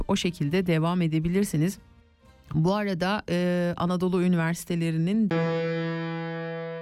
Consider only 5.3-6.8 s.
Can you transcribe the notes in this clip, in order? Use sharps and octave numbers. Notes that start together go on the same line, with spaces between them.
E3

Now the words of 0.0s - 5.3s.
o şekilde devam edebilirsiniz. Bu arada e, Anadolu üniversitelerinin